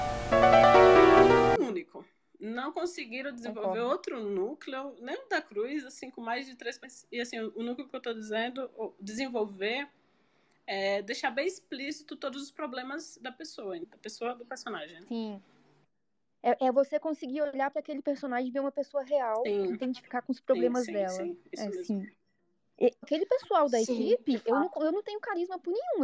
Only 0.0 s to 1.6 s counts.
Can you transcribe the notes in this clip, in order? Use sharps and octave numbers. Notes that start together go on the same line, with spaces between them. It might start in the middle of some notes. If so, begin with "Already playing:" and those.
Already playing: A#2 D5 F#5
A#2 C#5 E5
D5 F#5
E5 G5
D5 F#5
F#4 A#4
E4 G4
B2 G4
A#4